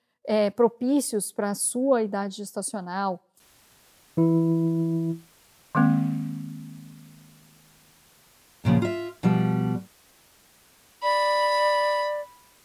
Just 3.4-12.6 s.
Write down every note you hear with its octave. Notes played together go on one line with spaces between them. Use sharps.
E3 E4
D#3 G#3 A#3 C4
E2 A#2 C#3 F3
F4 E5
B2 F3 G3
D5 B5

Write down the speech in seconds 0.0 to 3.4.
é, propícios para a sua idade gestacional,